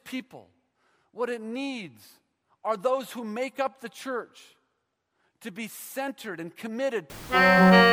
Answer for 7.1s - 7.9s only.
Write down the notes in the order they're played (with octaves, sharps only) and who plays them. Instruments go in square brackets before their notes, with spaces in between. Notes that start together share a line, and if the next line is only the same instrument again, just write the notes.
[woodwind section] F#3 [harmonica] C4
[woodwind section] F#3
[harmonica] A#3